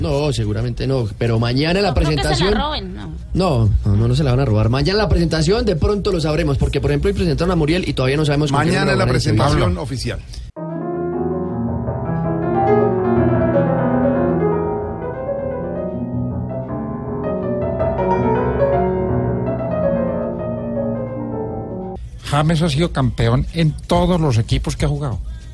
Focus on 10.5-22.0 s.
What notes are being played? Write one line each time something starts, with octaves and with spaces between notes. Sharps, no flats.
E3 D#4
E4
C#3
F4
E2 F4
E2 F#4
F#3 F4
A#2
C2
C2
E3 E4
G#2 E4
A#1 F4
G4
A#1
G#4
F#3 G4
F#4
A#2
F4
B1 E4
E4
B1
E4
E3 C#4
C4
C3
B3
E2 C4
C#4
E2
F4
E3 F#4
G#4
G#2
A#4
A1
A1
C3 B4
C5
D2
C#5
E1 C5
B4
F3
D5
F#3 D#5
B2
B1
B1
C3 E5
D2
E1
E1
F#3 D#5
B2 D5
C2 E5
C2 E5
F#3 A#4
A#4
B2
A4
C#2 B4
C#2
C#5
F#3 F5
A2
B1
B1
C#3 E5
E5
F2
D#5
F#1 C#5
C5
F#1
D5
F3 E5
A#2 D#5
A#1 D5
A#1 C#5
D#3 C5
C5
G2
A#4
A1 A4
A1
F#3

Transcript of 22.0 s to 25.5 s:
James ha sido campeón en todos los equipos que ha jugado.